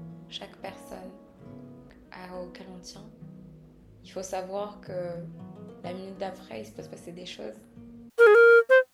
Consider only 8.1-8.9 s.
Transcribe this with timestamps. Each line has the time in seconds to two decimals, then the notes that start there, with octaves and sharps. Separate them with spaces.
8.18 A#4
8.27 G#4
8.35 A#4
8.70 C5